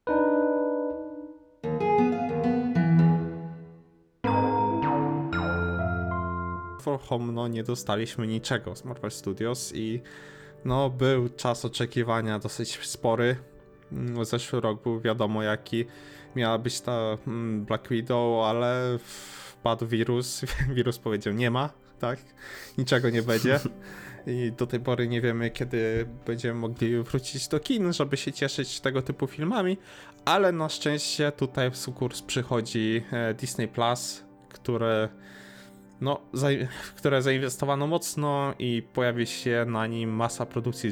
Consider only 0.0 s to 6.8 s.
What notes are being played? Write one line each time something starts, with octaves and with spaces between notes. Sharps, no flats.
D4 D#4 B4
D#2
G#4
B3
F5
D#2
B3
E3
E2
G#2 C4 B4 A#5
E4
D3
F2 F6
G#2 E5 F5
C6